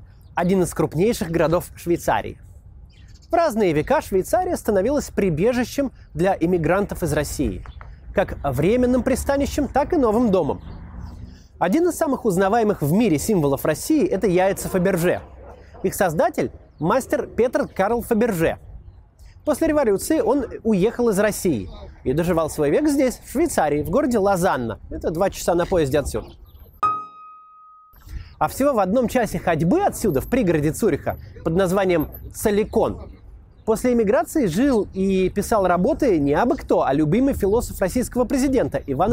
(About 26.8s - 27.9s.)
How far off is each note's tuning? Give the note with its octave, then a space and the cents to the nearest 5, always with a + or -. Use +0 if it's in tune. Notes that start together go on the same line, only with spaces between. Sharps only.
D#6 +15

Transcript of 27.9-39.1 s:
А всего в одном часе ходьбы отсюда, в пригороде Цюриха, под названием Соликон, после эмиграции жил и писал работы не абы кто, а любимый философ российского президента Иван